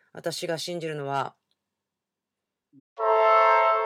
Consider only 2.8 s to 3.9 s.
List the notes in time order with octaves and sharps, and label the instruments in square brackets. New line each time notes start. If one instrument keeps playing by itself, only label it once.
[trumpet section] A4 C5 C#5 E5 A#5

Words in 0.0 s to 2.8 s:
私が信じるのは、